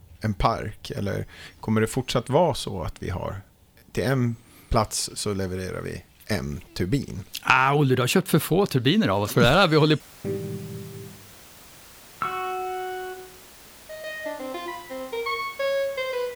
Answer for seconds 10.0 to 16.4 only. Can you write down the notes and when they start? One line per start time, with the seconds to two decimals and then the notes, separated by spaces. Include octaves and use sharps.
10.24 G#2 B2 D#3 E3 G3
12.22 F#4 C#6 E6
13.89 D#5
14.04 D#5
14.26 D4
14.40 C4
14.54 F4
14.68 B5
14.90 C4
15.13 A#4
15.26 C#6
15.59 C#5
15.98 C5
16.13 B4